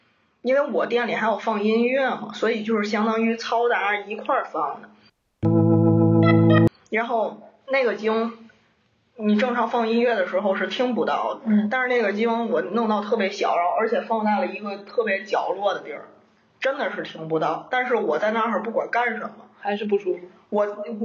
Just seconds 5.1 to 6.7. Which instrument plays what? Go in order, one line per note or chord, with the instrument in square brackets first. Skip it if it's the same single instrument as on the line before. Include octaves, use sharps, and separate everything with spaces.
[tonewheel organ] A2 E3
E5
D#5